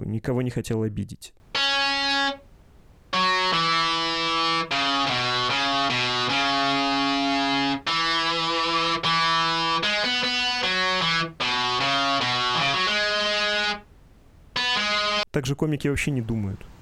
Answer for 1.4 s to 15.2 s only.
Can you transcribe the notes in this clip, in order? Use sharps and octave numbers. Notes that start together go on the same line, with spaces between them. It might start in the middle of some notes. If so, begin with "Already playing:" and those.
C#4
F#3
E3
C#3
C#3
B2
C#3
B2
C#3
E3
E3
G#3
B3
B3
F#3
E3
B2
C#3
B2
E3
C#3
F#3
G#3
B3
G#3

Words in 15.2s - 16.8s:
Так же комики вообще не думают.